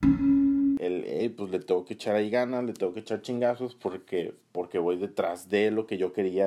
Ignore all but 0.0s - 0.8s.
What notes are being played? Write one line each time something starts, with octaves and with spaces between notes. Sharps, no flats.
C#4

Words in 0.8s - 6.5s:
el pues le tengo que echar ahí ganas, le tengo que echar chingazos porque, porque voy detrás de lo que yo quería